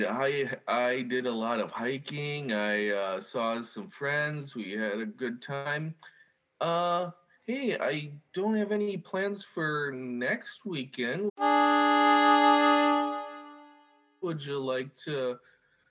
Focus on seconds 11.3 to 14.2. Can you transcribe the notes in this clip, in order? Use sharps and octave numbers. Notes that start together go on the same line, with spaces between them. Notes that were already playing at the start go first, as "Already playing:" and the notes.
D4 G#4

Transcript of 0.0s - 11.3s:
I I did a lot of hiking. I uh, saw some friends. We had a good time. Uh, hey, I don't have any plans for next weekend.